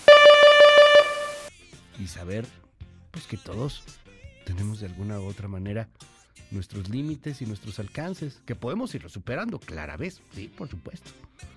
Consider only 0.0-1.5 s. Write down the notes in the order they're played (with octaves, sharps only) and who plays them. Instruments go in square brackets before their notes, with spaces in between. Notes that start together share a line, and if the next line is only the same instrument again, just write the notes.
[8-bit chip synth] D5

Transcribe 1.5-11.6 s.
y saber pues que todos tenemos de alguna u otra manera nuestros límites y nuestros alcances, que podemos irlo superando, clara vez, sí, por supuesto